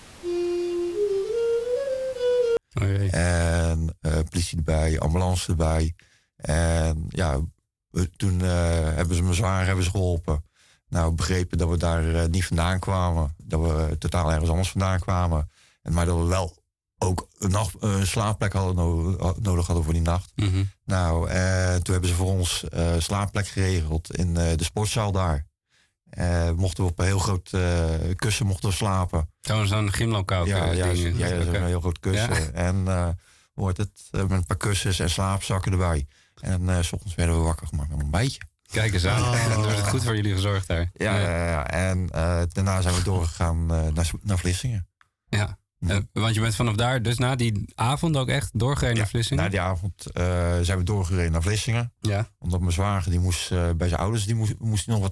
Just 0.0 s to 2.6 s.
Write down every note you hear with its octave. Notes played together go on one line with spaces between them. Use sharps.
F4
G#4
G4
A4
A#4
B4
C#5
C5
B4
A#4